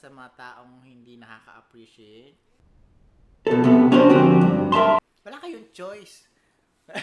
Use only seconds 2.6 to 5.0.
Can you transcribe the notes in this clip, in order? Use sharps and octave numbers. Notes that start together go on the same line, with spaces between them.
B2 A4
C3 B3
C#4 D4 F#4 A#4 C5
F2 G#2 D3 C4 F#4 G4
G2
A#4 E5 A5 C6